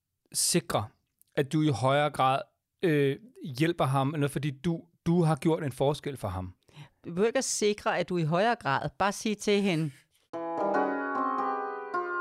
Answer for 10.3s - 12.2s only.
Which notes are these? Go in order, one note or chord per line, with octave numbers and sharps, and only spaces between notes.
E3
D#3 G3
C#4 F#4 G#4 B4
C4 D#5
G4 B4
F4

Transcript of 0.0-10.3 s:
sikre, at du i højere grad øh, hjælper ham, eller fordi du, du har gjort en forskel for ham? Du behøver ikke at sikre, at du i højere grad bare sige til hende,